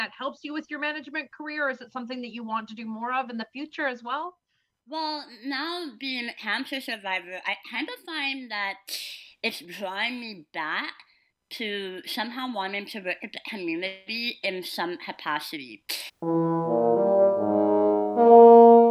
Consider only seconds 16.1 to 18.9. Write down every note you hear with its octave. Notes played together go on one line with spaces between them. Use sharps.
E3
A#2
G3
G#2
A#3